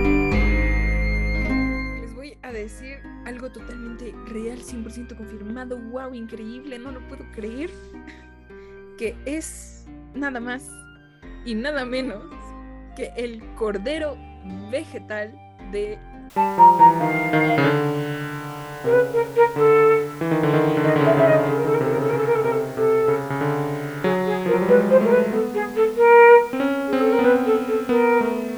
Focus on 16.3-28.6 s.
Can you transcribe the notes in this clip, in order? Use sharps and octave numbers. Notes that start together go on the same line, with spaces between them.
G3 A5
F3 A#5
E3 A#5
D#3 F5
D#3
C#3
D3
C3 A#4
C#3 B4
A#4
A#4
D3 A4
E3
D#3
D3
D#3
D3
D#3 D#5
D3
C#3 E5
C#3 E5
D#5
D3
C#3 A4
A#4
D#3 A4
A#4
C3 A4
A#4
C#3 A4
A#4
C#3 A4
A#4
A4
C3 A#4
A4
C3 A4
C#3
C#3
D3
F#3 G#4
G#4
F3 A#4
F#3
G3
G#3 B4
C5
A3 A#4
B4
B3 A4
G#4
A4
A#4
C4
C#4
G#4
C4
A4
A#4
B3
C4 B4
A4
A4
B3 A#4
A3